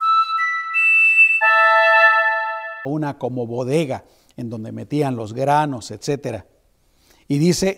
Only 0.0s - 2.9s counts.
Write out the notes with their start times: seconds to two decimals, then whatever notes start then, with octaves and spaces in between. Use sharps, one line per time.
0.01 E6
0.38 B6
0.74 E7
1.42 E5 A5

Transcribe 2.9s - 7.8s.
una como bodega en donde metían los granos, etc. Y dice,